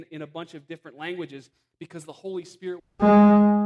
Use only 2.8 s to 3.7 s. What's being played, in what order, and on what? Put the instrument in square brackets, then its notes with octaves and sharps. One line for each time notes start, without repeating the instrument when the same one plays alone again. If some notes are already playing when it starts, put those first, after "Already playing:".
[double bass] G#3